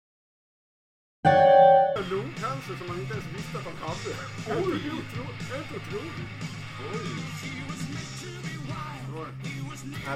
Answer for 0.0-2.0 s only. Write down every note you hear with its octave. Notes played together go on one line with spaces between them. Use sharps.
C#5 D5 F#5 G5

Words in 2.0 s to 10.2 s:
av lungcancer som han inte ens visste att han hade. Oj! Inte otroligt. Ja,